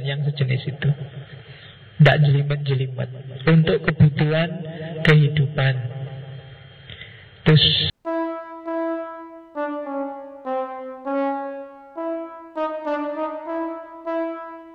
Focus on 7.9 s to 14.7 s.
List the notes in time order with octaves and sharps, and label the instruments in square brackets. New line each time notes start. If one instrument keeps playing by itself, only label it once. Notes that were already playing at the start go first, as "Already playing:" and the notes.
[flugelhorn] E4
E4
D4
C#4
C4
C#4
E4
D#4
D4
D#4
E4
E4